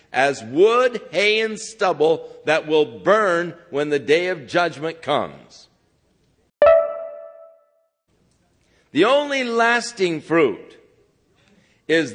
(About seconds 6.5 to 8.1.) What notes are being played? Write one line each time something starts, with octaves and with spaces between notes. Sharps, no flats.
D5 E5